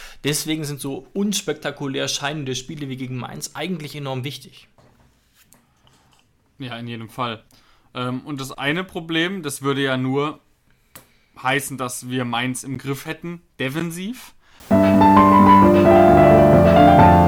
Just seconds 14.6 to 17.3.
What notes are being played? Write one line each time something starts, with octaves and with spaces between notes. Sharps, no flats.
G2 E5
G2
A5
G3 C6
B5
G2
B5
F3 D5
D5
F3 E5
G5
F5
D2 F5
E5
D5
A3
D5
F2 D5
E5
D3 F5
G5
F2 A5